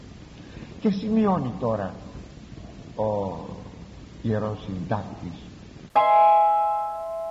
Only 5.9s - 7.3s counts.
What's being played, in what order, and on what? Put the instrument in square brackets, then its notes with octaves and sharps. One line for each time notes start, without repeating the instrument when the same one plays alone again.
[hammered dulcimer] E5 G#5 C6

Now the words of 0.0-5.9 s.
Και σημειώνει τώρα ο ιερός συντάκτης.